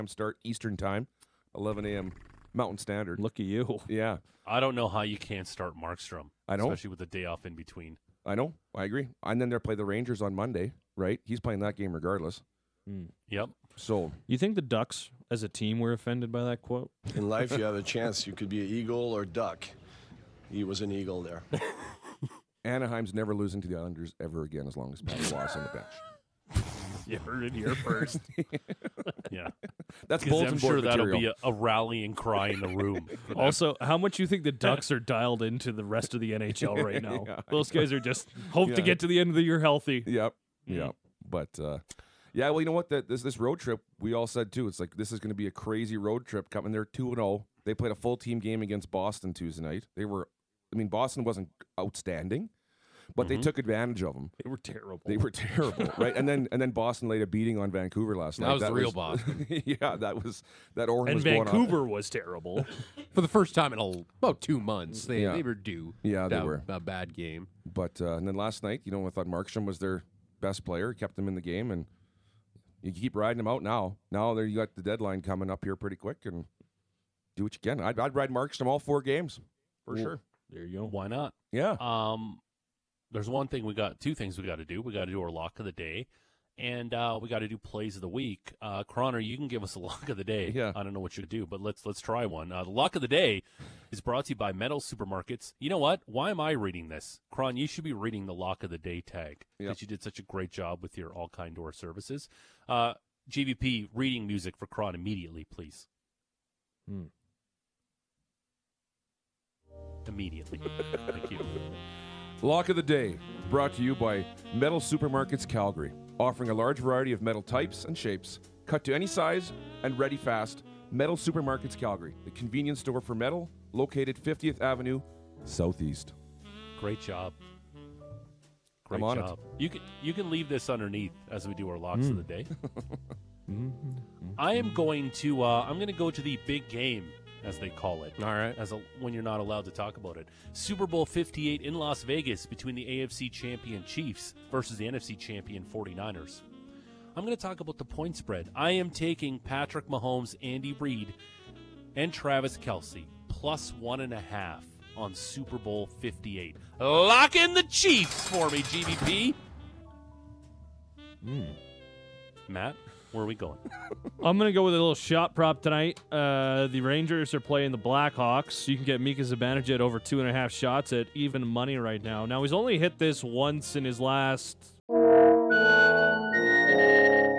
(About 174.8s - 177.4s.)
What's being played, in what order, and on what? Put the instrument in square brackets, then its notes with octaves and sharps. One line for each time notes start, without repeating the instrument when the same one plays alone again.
[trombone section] A#3 E4
[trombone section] E2 A3 [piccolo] F#6
[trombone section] A#1 A#2 [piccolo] A#6
[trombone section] G#2 C#3